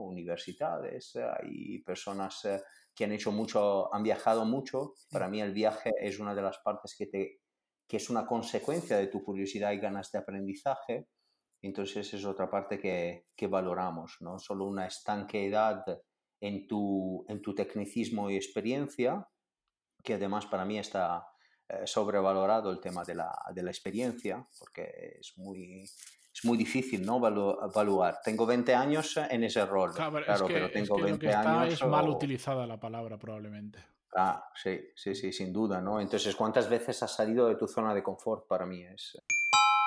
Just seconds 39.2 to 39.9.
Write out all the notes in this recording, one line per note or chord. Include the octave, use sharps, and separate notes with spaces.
D7
G#5 C6 E6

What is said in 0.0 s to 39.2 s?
Universidades, hay personas eh, que han hecho mucho, han viajado mucho. Para mí el viaje es una de las partes que, te, que es una consecuencia de tu curiosidad y ganas de aprendizaje entonces es otra parte que, que valoramos, ¿no? Solo una estanqueidad en tu, en tu tecnicismo y experiencia, que además para mí está eh, sobrevalorado el tema de la, de la, experiencia, porque es muy, es muy difícil ¿no? evaluar. Tengo 20 años en ese rol, claro, pero tengo 20 años. Es mal utilizada la palabra, probablemente. Ah, sí, sí, sí, sin duda, ¿no? Entonces, ¿cuántas veces has salido de tu zona de confort para mí es?